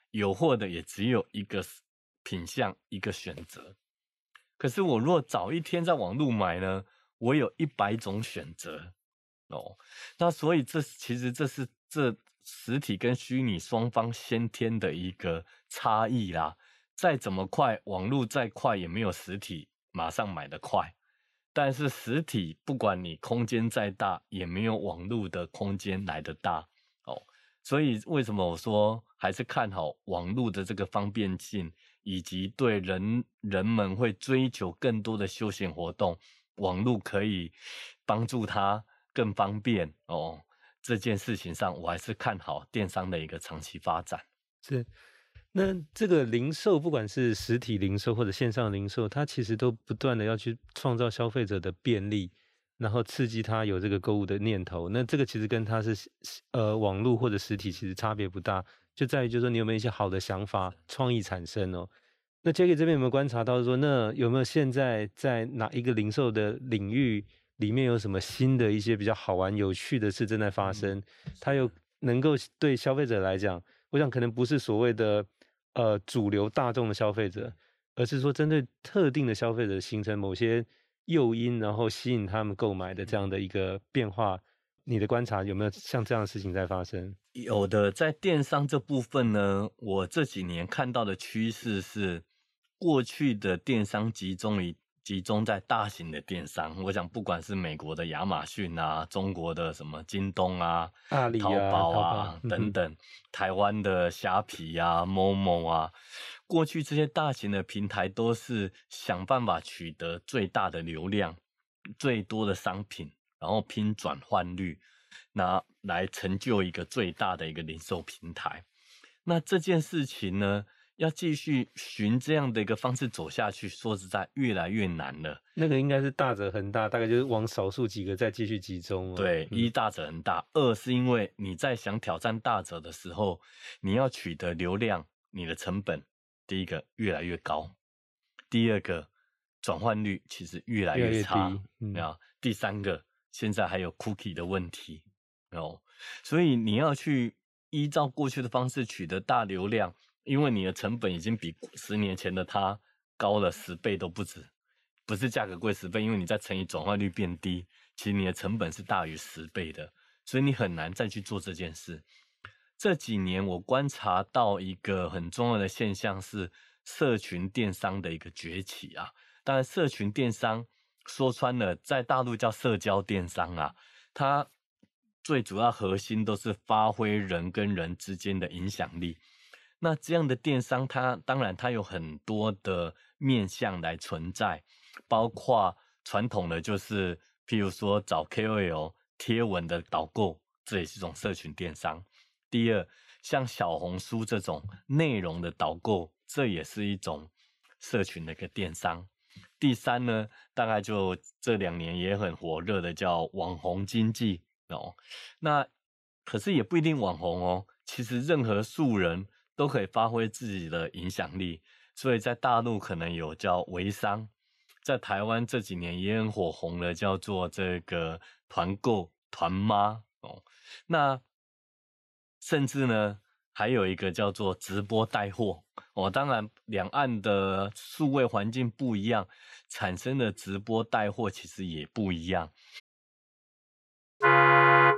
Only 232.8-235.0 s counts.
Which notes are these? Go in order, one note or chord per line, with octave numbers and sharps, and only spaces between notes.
C#3 F4 B4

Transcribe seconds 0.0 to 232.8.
有货的也只有一个品相一个选择。可是我若早一天在网络买呢，我有一百种选择哦。那所以这其实这是这实体跟虚拟双方先天的一个差异啦。再怎么快，网络再快也没有实体马上买得快。但是实体不管你空间再大，也没有网络的空间来得大。所以为什么我说还是看好网络的这个方便性，以及对人人们会追求更多的休闲活动，网络可以帮助他更方便哦。这件事情上，我还是看好电商的一个长期发展。是。那这个零售，不管是实体零售或者线上零售，它其实都不断的要去创造消费者的便利，然后刺激他有这个购物的念头。那这个其实跟他是呃网络或者实体其实差别不大，就在于就是说你有没有一些好的想法、创意产生哦。那 Jacky 这边有没有观察到说，那有没有现在在哪一个零售的领域 里面有什么新的一些比较好玩、有趣的事正在发生？它又能够对消费者来讲，我想可能不是所谓的。呃，主流大众的消费者，而是说针对特定的消费者形成某些诱因，然后吸引他们购买的这样的一个变化。你的观察有没有像这样的事情在发生？有的，在电商这部分呢，我这几年看到的趋势是，过去的电商集中于。集中在大型的电商，我想不管是美国的亚马逊啊，中国的什么京东啊、阿里啊、淘宝啊、等等，嗯、台湾的虾皮啊、Momo 啊，过去这些大型的平台都是想办法取得最大的流量、最多的商品，然后拼转换率，拿来成就一个最大的一个零售平台。那这件事情呢，要继续循这样的一个方式走下去，说实在，越来越难了。那个应该是大者恒大，大概就是往少数几个再继续集中。对，一大者恒大，嗯、二是因为你在想挑战大者的时候，你要取得流量，你的成本第一个越来越高，第二个转换率其实越来越差。啊、嗯，第三个现在还有 cookie 的问题 哦，所以你要去依照过去的方式取得大流量。因为你的成本已经比十年前的它高了十倍都不止，不是价格贵十倍，因为你再乘以转换率变低，其实你的成本是大于十倍的，所以你很难再去做这件事。这几年我观察到一个很重要的现象是社群电商的一个崛起啊，当然社群电商说穿了，在大陆叫社交电商啊，它最主要核心都是发挥人跟人之间的影响力。那这样的电商，它当然它有很多的面向来存在，包括传统的就是，譬如说找 KOL 贴文的导购，这也是一种社群电商。第二，像小红书这种内容的导购，这也是一种社群的一个电商。第三呢，大概就这两年也很火热的叫网红经济哦。那可是也不一定网红哦，其实任何素人。都可以发挥自己的影响力，所以在大陆可能有叫微商，在台湾这几年也很火红的，叫做这个团购团妈哦。那甚至呢，还有一个叫做直播带货哦。当然，两岸的数位环境不一样，产生的直播带货其实也不一样。